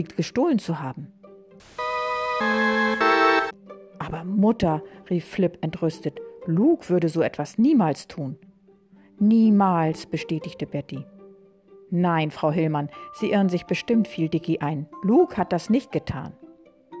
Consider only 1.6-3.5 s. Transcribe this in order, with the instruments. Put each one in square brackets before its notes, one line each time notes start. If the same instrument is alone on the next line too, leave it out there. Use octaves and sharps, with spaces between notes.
[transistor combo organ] B4 D#5
A3 C5 G#5
E4 G4 A4 A#4 C#6 E6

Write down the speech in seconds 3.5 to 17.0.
Aber Mutter, rief Flip entrüstet, Luke würde so etwas niemals tun. Niemals, bestätigte Betty. Nein, Frau Hillmann, Sie irren sich bestimmt, fiel Dicky ein. Luke hat das nicht getan.